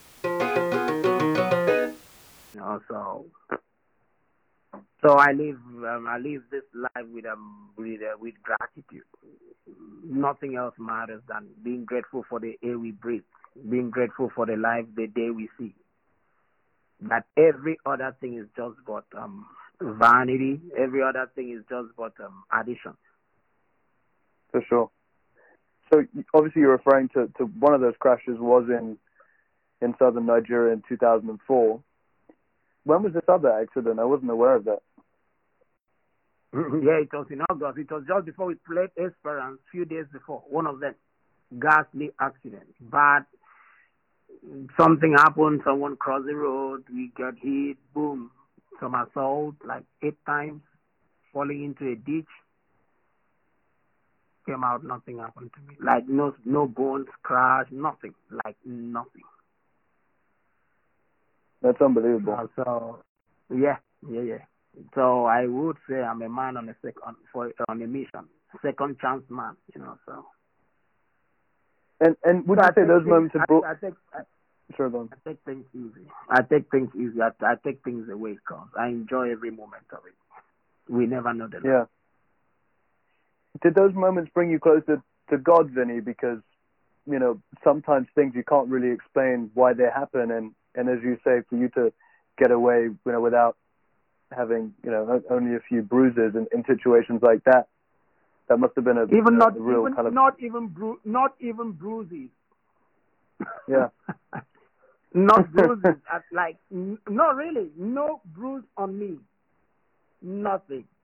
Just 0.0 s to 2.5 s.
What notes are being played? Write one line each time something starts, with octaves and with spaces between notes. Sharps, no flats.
F3
B3 F4 G#4
F3
B3 F4 G#4
D#3
F#3 B3
D#3
F#3 B3
F3
B3 D#4 G#4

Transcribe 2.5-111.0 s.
know, so So I live um, I live this life with um with uh, with gratitude. Nothing else matters than being grateful for the air we breathe, being grateful for the life, the day we see. That every other thing is just but um vanity. Every other thing is just but um addition. For sure. So obviously you're referring to, to one of those crashes was in in southern Nigeria in 2004. When was this other accident? I wasn't aware of that. yeah, it was in August. It was just before we played Esperance, a few days before. One of them, ghastly accident. But something happened. Someone crossed the road. We got hit. Boom. Some assault, like eight times, falling into a ditch. Came out. Nothing happened to me. Like no, no bones crash. Nothing. Like nothing. That's unbelievable. Uh, so, yeah, yeah, yeah. So I would say I'm a man on a second for on a mission, second chance man, you know. So. And and would So you I say those moments of I, bro- I take I, sure go on. I take things easy. I take things easy. I, I take things the way it comes. I enjoy every moment of it. We never know the Yeah. Did those moments bring you closer to God, Vinny? Because you know sometimes things you can't really explain why they happen, and and as you say, for you to get away, you know, without having you know only a few bruises in, in situations like that, that must have been a even not a real even kind of not even bru- not even bruises. Yeah. not bruises. like n- not really. No bruise on me. Nothing.